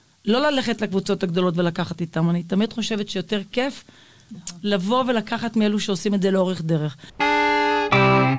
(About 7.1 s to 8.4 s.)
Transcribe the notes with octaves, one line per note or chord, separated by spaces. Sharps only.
D4 G#4
C3 G3 C4 E4 G5 D6